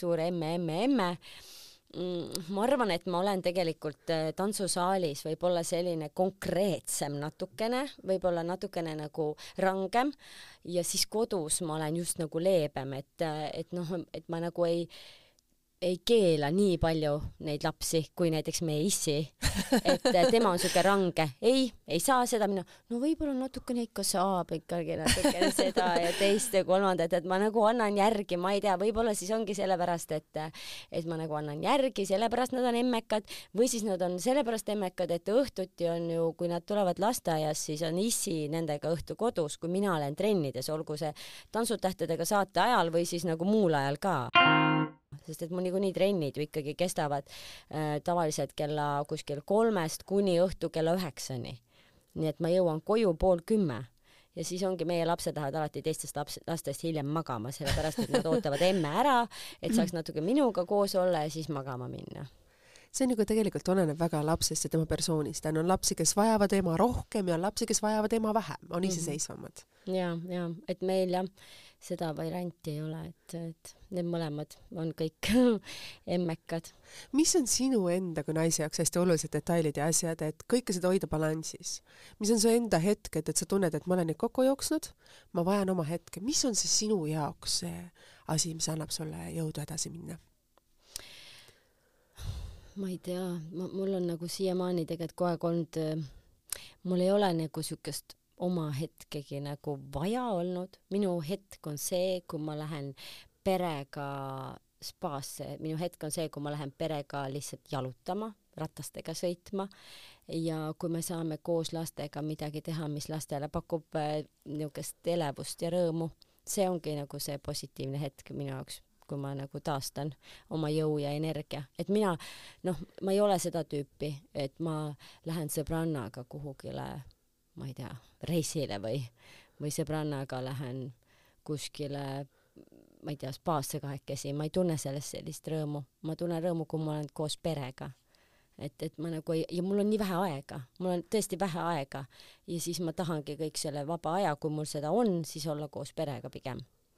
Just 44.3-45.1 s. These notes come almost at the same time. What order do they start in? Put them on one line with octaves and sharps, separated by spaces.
F4 C4 D#3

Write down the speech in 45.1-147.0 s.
sest et mul niikuinii trennid ju ikkagi kestavad äh, tavaliselt kella kuskil kolmest kuni õhtu kella üheksani. nii et ma jõuan koju pool kümme ja siis ongi, meie lapsed lähevad alati teistest laps, lastest hiljem magama, sellepärast et nad ootavad emme ära, et saaks natuke minuga koos olla ja siis magama minna see nagu tegelikult oleneb väga lapsest ja tema persoonist, on lapsi, kes vajavad ema rohkem ja on lapsi, kes vajavad ema vähem, on mhm. iseseisvamad mm. -hmm. Ja, ja et meil jah, seda varianti ei ole, et, et need mõlemad on kõik emmekad. mis on sinu enda kui naise jaoks hästi olulised detailid ja asjad, et kõike seda hoida balansis? mis on su enda hetked, et sa tunned, et ma olen nüüd kokku jooksnud, ma vajan oma hetke, mis on see sinu jaoks see asi, mis annab sulle jõudu edasi minna? ma ei tea, ma, mul on nagu siiamaani tegelikult kogu aeg olnud, äh, mul ei ole nagu niisugust oma hetkegi nagu vaja olnud, minu hetk on see, kui ma lähen perega spaasse, minu hetk on see, kui ma lähen perega lihtsalt jalutama, ratastega sõitma. Ja kui me saame koos lastega midagi teha, mis lastele pakub äh, niisugust elevust ja rõõmu, see ongi nagu see positiivne hetk minu jaoks kui ma nagu taastan oma jõu ja energia, et mina noh, ma ei ole seda tüüpi, et ma lähen sõbrannaga kuhugile, ma ei tea, reisile või, või sõbrannaga lähen kuskile ma ei tea, spaasse kahekesi, ma ei tunne sellest sellist rõõmu, ma tunnen rõõmu, kui ma olen koos perega. et, et ma nagu ei, ja mul on nii vähe aega, mul on tõesti vähe aega ja siis ma tahangi kõik selle vaba aja, kui mul seda on, siis olla koos perega pigem